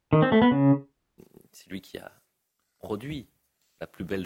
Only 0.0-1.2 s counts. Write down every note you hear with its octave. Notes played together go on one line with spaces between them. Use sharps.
D#3
C4
A3
B3
C#3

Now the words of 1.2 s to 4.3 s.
c'est lui qui a produit la plus belle